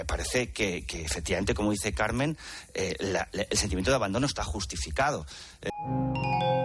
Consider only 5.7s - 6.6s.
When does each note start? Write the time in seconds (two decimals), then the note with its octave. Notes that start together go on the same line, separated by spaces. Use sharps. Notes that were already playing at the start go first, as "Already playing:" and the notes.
Already playing: G#5
5.81 C2 C3 D#3 F#3 C4
6.15 C3 F3 C4 A#5
6.24 G#5
6.33 F#5
6.41 C5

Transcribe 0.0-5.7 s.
parece que, efectivamente, como dice Carmen, eh, el sentimiento de abandono está justificado. Es